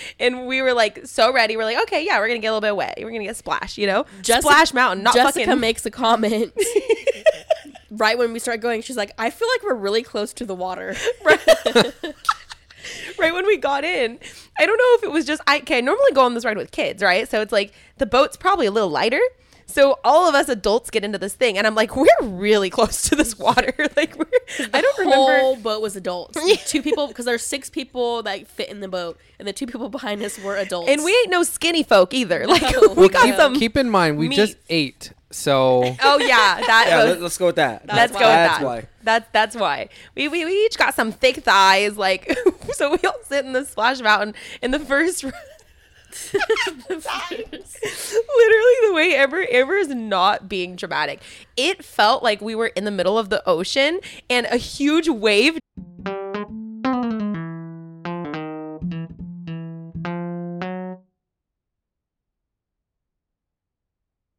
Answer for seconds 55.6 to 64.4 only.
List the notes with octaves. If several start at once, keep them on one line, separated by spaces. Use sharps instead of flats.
F3
F#3
G3
G#3
A3
C4
B3
A#3
A3
G#3
E3
F3
D3
D#3
F3
E3
E3
F3
E3
E3
F3
F#3